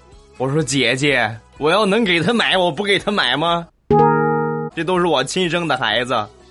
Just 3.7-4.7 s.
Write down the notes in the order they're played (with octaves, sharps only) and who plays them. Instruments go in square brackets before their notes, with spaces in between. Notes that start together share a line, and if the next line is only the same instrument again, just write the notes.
[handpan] D#3 A#3 G#4
A#4